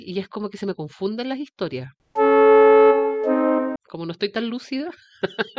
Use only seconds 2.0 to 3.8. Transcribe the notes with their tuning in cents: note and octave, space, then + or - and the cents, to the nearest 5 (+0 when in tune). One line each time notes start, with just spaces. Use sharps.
C#4 -5 A4 -25
C4 +0 D#4 +0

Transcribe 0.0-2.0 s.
Y es como que se me confunden las historias.